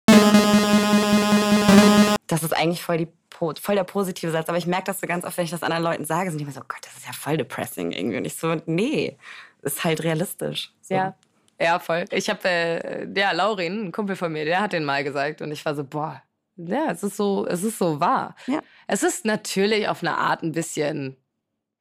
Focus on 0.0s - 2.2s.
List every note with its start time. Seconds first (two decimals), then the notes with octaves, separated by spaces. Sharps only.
0.08 A3
0.12 G#3
0.34 G#3
1.68 G3
1.78 G#3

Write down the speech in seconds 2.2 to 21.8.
Das ist eigentlich voll die voll der positive Satz, aber ich merke das so ganz oft, wenn ich das anderen Leuten sage, sind die immer so, oh Gott, das ist ja voll depressing irgendwie. Und ich so, nee, ist halt realistisch. So. Ja. Ja, voll. Ich habe, äh, ja, Laurin, ein Kumpel von mir, der hat den mal gesagt und ich war so, boah, ja, es ist so, es ist so wahr. Ja. Es ist natürlich auf eine Art ein bisschen,